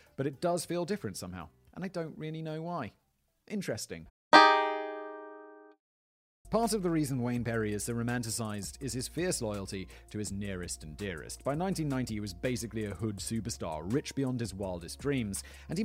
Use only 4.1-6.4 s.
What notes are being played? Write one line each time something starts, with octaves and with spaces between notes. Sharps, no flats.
D#4 G4 G#4